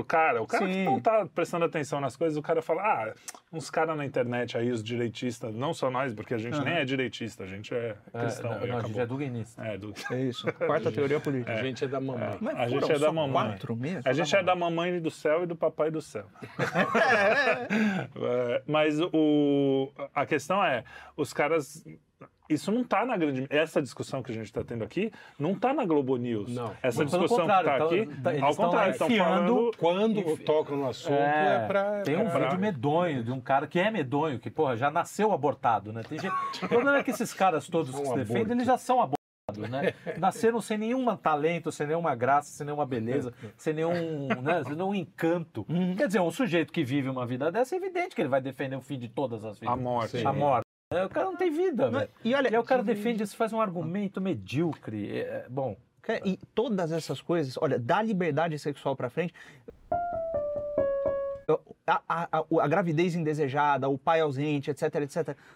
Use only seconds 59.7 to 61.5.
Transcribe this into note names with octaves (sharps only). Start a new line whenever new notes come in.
F5
E5
D5
D5
C#5
C#5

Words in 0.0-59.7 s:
cara, o cara que Sim. não tá prestando atenção nas coisas, o cara fala, ah, uns caras na internet aí, os direitistas, não só nós, porque a gente nem é direitista, a gente é É, cristão. não, e não, a gente é duguinista. É, do... É isso. Quarta teoria política. A gente é da mamãe. Mas a gente é da mamãe. quatro mesmo? A gente é da mamãe do céu e do papai do céu. É, Mas o, a questão é, os caras. Isso não tá na grande. Essa discussão que a gente está tendo aqui não tá na Globo News. Não. Essa discussão que contrário, tá então, aqui, tá- eles ao contrário, estão falando. Quando tocam no assunto é, É, pra. tem um pra- vídeo medonho de um cara que é medonho, que, porra, já nasceu abortado, né? Tem gente... O problema é que esses caras todos que se aborto. defendem, eles já são abortados, né? Nasceram sem nenhum talento, sem nenhuma graça, sem nenhuma beleza, sem nenhum, né, sem nenhum encanto. Quer dizer, um sujeito que vive uma vida dessa, é evidente que ele vai defender o fim de todas as vidas. A morte. Sim. A morte. É, O cara não tem vida, velho. E olha, E aí o cara defende isso, faz um argumento medíocre. É, é, bom, E todas essas coisas, olha, da liberdade sexual pra frente,